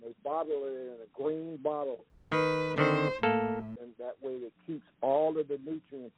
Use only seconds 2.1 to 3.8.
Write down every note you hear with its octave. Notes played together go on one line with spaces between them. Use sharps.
D#3 B4
D3 D#3 C4 C5
A2 A#3 A4